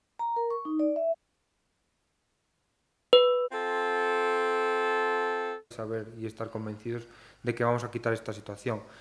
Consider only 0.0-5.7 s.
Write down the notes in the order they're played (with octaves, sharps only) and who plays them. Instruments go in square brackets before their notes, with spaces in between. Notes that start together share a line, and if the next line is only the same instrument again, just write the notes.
[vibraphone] A#5
A#4
C#6
D#4
D5
E5
[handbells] B4
[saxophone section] C4 F4 A4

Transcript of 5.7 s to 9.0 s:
saber y estar convencidos de que vamos a quitar esta situación.